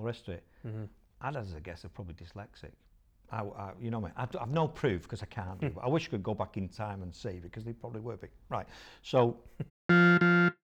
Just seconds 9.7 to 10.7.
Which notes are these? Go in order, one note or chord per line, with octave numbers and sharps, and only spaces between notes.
F3
F3